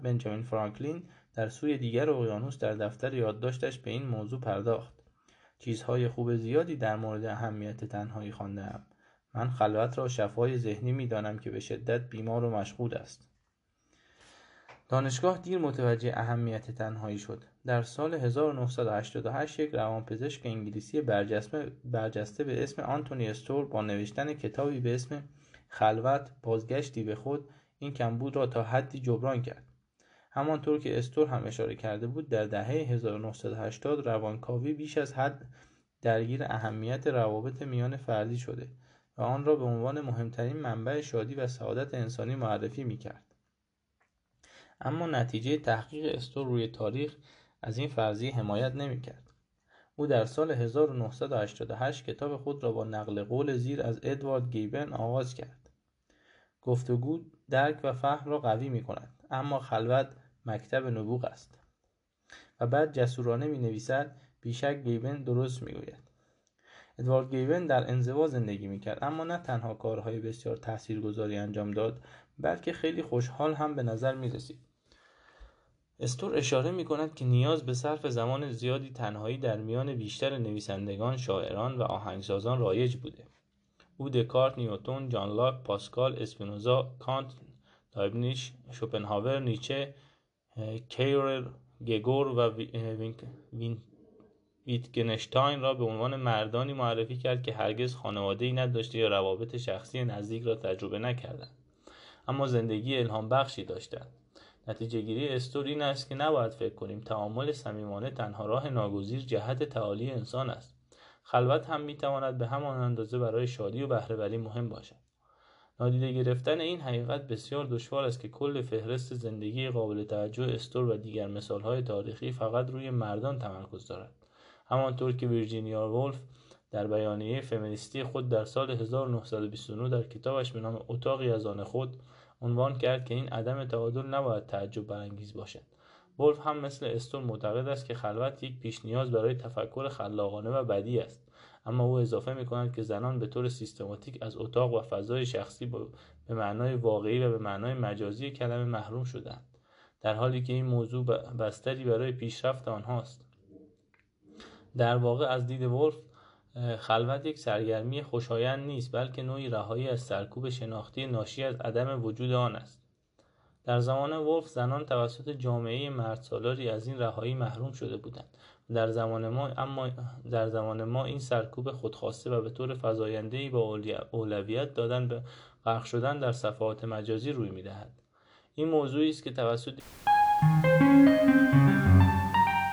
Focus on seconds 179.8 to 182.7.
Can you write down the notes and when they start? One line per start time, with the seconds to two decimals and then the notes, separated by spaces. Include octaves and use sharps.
180.07 G#5
180.42 D#3
180.64 C5
180.81 C#4
181.07 D#5
181.28 C4
181.53 C#3
181.67 G3
181.86 F#2
182.00 A5
182.34 A#5
182.47 G5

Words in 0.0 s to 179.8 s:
بنجامین فرانکلین در سوی دیگر اقیانوس در دفتر یادداشتش به این موضوع پرداخت. چیزهای خوب زیادی در مورد اهمیت تنهایی خواندهام. من خلوت را شفای ذهنی می‌دانم که به شدت بیمار و مشغول است. دانشگاه دیر متوجه اهمیت تنهایی شد. در سال 1988 یک روانپزشک انگلیسی برجسته به اسم آنتونی استور با نوشتن کتابی به اسم خلوت بازگشتی به خود این کمبود را تا حدی جبران کرد. همانطور که استور هم اشاره کرده بود در دهه 1980 روانکاوی بیش از حد درگیر اهمیت روابط میان فردی شده و آن را به عنوان مهمترین منبع شادی و سعادت انسانی معرفی می کرد. اما نتیجه تحقیق استور روی تاریخ از این فرضیه حمایت نمی کرد. او در سال 1988 کتاب خود را با نقل قول زیر از ادوارد گیبن آغاز کرد. گفتگو درک و فهم را قوی می کند اما خلوت مکتب نبوغ است و بعد جسورانه می نویسد بیشک گیبن درست می گوید. ادوارد گیون در انزوا زندگی می‌کرد اما نه تنها کارهای بسیار تاثیرگذاری انجام داد بلکه خیلی خوشحال هم به نظر می‌رسید استور اشاره می کند که نیاز به صرف زمان زیادی تنهایی در میان بیشتر نویسندگان، شاعران و آهنگسازان رایج بوده. او دکارت، نیوتون، جان لاک، پاسکال، اسپینوزا، کانت، لایبنیش، شوپنهاور، نیچه، کیرر، گگور و ویتگنشتاین را به عنوان مردانی معرفی کرد که هرگز ای نداشته یا روابط شخصی نزدیک را تجربه نکردند. اما زندگی الهام بخشی داشتند. نتیجه گیری استور این است که نباید فکر کنیم تعامل صمیمانه تنها راه ناگزیر جهت تعالی انسان است. خلوت هم می‌تواند به همان اندازه برای شادی و بهرهوری مهم باشد. نادیده گرفتن این حقیقت بسیار دشوار است که کل فهرست زندگی قابل توجه استور و دیگر مثالهای تاریخی فقط روی مردان تمرکز دارد. همانطور که ویرجینیا وولف در بیانیه فمینیستی خود در سال 1929 در کتابش به نام اتاقی از آن خود عنوان کرد که این عدم تعادل نباید تعجب برانگیز باشد. ولف هم مثل استون معتقد است که خلوت یک پیش نیاز برای تفکر خلاقانه و بدی است. اما او اضافه می کند که زنان به طور سیستماتیک از اتاق و فضای شخصی به معنای واقعی و به معنای مجازی کلمه محروم شدند در حالی که این موضوع بستری برای پیشرفت آنهاست. در واقع از دید ولف خلوت یک سرگرمی خوشایند نیست بلکه نوعی رهایی از سرکوب شناختی ناشی از عدم وجود آن است. در زمان ولف زنان توسط جامعه مردسالاری از این رهایی محروم شده بودند در زمان ما اما در زمان ما این سرکوب خودخواسته و به طور فزایندهای با اولویت دادن به غرق شدن در صفحات مجازی روی می‌دهد این موضوعی است که توسط